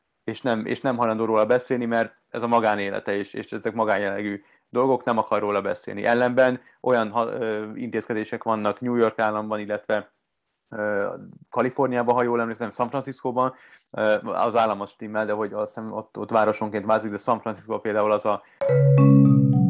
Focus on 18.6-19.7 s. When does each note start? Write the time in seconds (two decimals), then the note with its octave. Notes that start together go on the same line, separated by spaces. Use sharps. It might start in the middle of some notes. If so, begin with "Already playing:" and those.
18.61 C#5
18.69 C#3 B4
18.98 G#3 C#4
19.25 B2
19.53 F#3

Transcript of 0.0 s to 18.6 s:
És nem, és nem hajlandó róla beszélni, mert ez a magánélete is, és ezek magánjellegű dolgok, nem akar róla beszélni. Ellenben olyan intézkedések vannak New York államban, illetve Kaliforniában, ha jól emlékszem, San Franciscóban, az állam az stimmel, de hogy azt hiszem, ott, ott városonként vázik, de San Francisco például az a